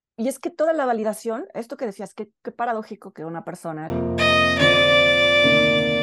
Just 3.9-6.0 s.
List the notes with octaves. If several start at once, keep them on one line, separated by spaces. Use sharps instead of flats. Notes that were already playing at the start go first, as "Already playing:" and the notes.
Already playing: F2 C3 F3 A#3
D#5
D3 F3 C4 F4 D5
D2 C3 D#3 A#3 D#4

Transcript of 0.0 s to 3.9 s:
Y es que toda la validación, esto que decías, qué, qué paradójico que una persona